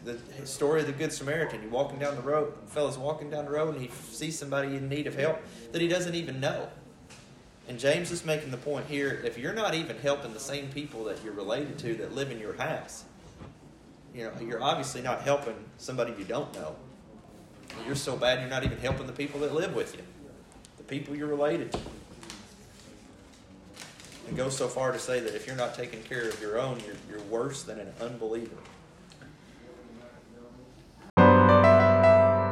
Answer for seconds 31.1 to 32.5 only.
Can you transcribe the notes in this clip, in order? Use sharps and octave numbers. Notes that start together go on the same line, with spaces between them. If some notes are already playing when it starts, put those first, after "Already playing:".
G2 F#3 B3 D4 C5
D5
E5
E5
E5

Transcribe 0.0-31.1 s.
the, the story of the Good Samaritan. You're walking down the road, fella's walking down the road, and he sees somebody in need of help that he doesn't even know. And James is making the point here if you're not even helping the same people that you're related to that live in your house, you know, you're obviously not helping somebody you don't know. You're so bad you're not even helping the people that live with you, the people you're related to. And go so far to say that if you're not taking care of your own, you're, you're worse than an unbeliever.